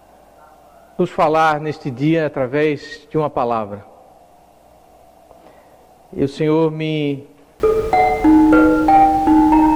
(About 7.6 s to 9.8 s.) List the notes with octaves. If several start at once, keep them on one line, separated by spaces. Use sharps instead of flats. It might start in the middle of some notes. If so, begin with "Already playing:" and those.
A4
F#5
D#4
B4
G5
D#4
A#5